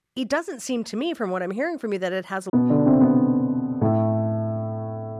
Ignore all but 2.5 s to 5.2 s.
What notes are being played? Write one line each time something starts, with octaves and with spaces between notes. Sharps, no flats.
B2 B3
D3 D4
C3 C4
B2 B3
A2 A3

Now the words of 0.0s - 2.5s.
it doesn't seem to me, from what I'm hearing from you, that it has a